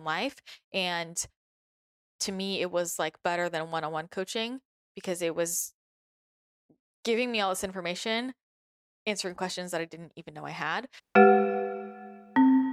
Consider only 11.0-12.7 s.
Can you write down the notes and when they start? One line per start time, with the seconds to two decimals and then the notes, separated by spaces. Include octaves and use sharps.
11.15 G#3 G4 B4 F#5
12.36 C4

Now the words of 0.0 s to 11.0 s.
life and to me it was like better than one-on-one coaching because it was giving me all this information answering questions that I didn't even know I had.